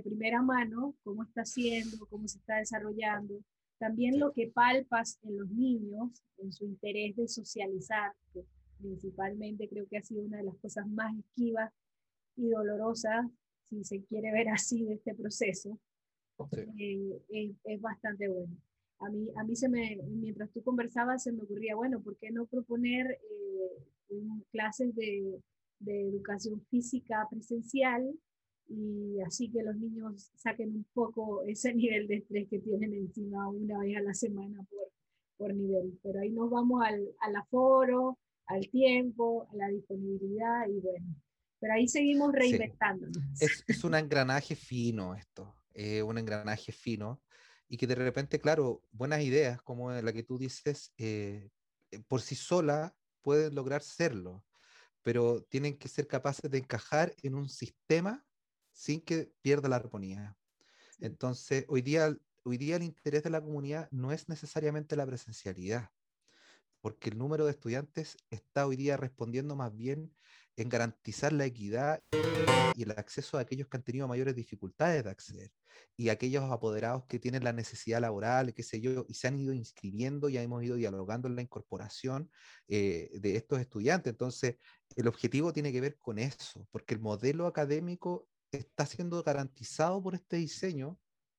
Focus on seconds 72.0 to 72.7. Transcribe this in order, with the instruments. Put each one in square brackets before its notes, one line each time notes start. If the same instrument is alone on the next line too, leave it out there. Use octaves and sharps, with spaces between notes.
[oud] D#3
E3
E3
[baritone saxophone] C3 [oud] E3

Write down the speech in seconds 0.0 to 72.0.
primera mano cómo está haciendo, cómo se está desarrollando, también lo que palpas en los niños, en su interés de socializar, que principalmente creo que ha sido una de las cosas más esquivas y dolorosas, si se quiere ver así, de este proceso, eh, es, bastante bueno. A mí, a mí se me, mientras tú conversabas, se me ocurría, bueno, ¿por qué no proponer eh, clases de, de educación física presencial y así que los niños saquen un poco ese nivel de estrés que tienen encima una vez a la semana por, por nivel. Pero ahí nos vamos al, al aforo, al tiempo, a la disponibilidad y bueno, pero ahí seguimos reinventándonos. Es, es, un engranaje fino esto, eh, un engranaje fino y que de repente, claro, buenas ideas como la que tú dices, eh, por sí sola pueden lograr serlo, pero tienen que ser capaces de encajar en un sistema sin que pierda la armonía. Entonces, hoy día, hoy día el interés de la comunidad no es necesariamente la presencialidad, porque el número de estudiantes está hoy día respondiendo más bien en garantizar la equidad